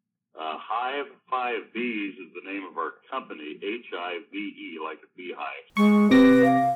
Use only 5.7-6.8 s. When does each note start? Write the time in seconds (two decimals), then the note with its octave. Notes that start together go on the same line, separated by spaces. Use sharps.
5.77 G#3 C#6
6.11 C3 B4 D6 A#6
6.44 F5